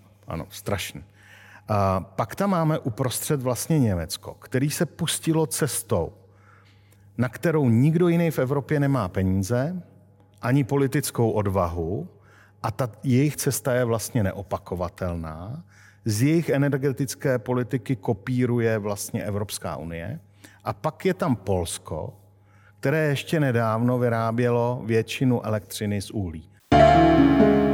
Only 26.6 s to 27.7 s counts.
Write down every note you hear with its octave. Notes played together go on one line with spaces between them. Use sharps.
D2 F5
E5
F5
E3
C#3
G#3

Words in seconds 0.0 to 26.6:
Ano, strašný. A pak tam máme uprostřed vlastně Německo, který se pustilo cestou, na kterou nikdo jiný v Evropě nemá peníze, ani politickou odvahu, a ta jejich cesta je vlastně neopakovatelná. Z jejich energetické politiky kopíruje vlastně Evropská unie. A pak je tam Polsko, které ještě nedávno vyrábělo většinu elektřiny z uhlí.